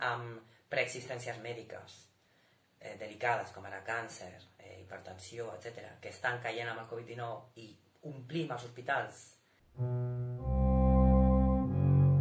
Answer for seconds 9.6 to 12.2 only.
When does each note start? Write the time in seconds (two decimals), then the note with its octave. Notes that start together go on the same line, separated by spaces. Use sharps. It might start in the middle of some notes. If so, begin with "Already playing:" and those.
9.77 B2
10.40 C2 C4
11.63 F#1 C#3